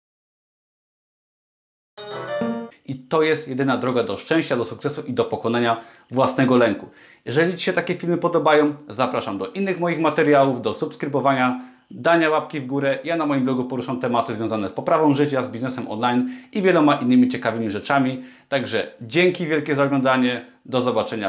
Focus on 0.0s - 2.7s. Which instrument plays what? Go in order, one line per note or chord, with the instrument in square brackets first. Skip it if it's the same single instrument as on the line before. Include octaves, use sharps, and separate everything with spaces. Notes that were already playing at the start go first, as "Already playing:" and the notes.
[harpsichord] G#3 D#6
C3 E3 F#3
C5 D5 F5
[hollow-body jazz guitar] A#3